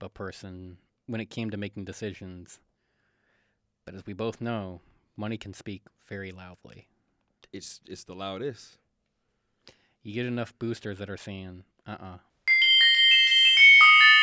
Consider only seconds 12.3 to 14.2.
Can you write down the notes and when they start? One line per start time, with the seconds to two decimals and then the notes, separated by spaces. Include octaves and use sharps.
12.48 C7
12.62 G7
12.81 A#6
12.95 G7
13.11 E7
13.27 G7
13.45 E7
13.57 C#7
13.81 D#6
14.01 A6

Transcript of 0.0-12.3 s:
of person when it came to making decisions. But as we both know money can speak very loudly. It's it's the loudest. you get enough boosters that are saying uh-uh